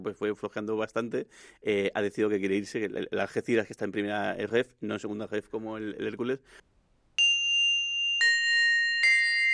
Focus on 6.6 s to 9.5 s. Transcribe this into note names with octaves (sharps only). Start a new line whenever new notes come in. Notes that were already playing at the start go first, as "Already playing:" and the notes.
F7
A#6
C7